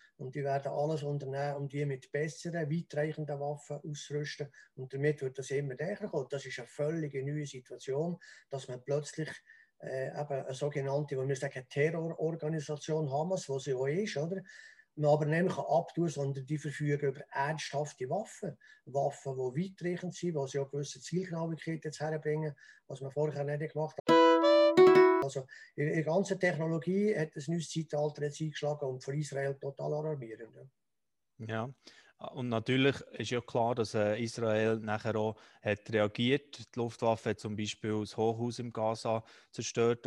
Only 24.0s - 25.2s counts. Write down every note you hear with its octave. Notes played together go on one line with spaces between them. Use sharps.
E4 B4
D5
F#4
E4
F#4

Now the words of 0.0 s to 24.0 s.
Und die werden alles unternehmen, um die mit besseren, weitreichenden Waffen auszurüsten. Und damit wird das immer näher kommen. Das ist eine völlig neue Situation, dass man plötzlich äh, eben eine sogenannte, wenn wir sagen, Terrororganisation Hamas, wo sie auch ist, oder? Man aber nämlich abtun sondern die verfügen über ernsthafte Waffen. Waffen, die weitreichend sind, die sie auch gewisse Zielgenauigkeit jetzt herbringen, was man vorher nicht gemacht hat.